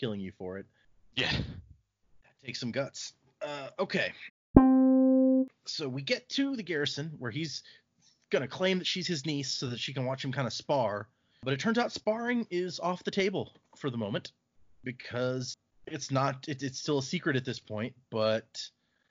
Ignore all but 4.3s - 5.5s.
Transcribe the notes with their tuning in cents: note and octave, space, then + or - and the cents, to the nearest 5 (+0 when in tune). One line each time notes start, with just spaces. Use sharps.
C4 +0